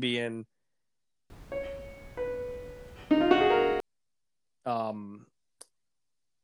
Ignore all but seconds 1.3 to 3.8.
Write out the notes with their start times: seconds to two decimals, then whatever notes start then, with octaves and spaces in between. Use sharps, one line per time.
1.52 C#5
2.17 B4
3.11 D#4
3.21 F4
3.31 F#4
3.41 G#4
3.50 A#4